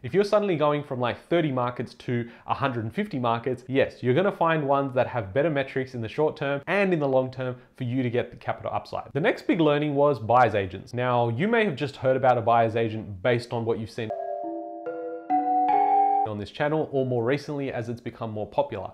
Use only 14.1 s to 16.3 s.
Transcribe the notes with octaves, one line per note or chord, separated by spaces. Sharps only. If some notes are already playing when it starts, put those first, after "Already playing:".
Already playing: G4 D5 E5 F5
E4
B4
D4 F#5
G#5
G#4 G5